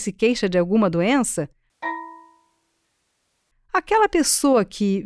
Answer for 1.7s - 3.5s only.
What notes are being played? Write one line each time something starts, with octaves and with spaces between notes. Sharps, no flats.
E4 A#5